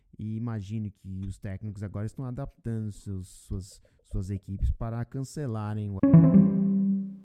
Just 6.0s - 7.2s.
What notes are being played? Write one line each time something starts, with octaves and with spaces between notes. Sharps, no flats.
C#4
E3
C4
G3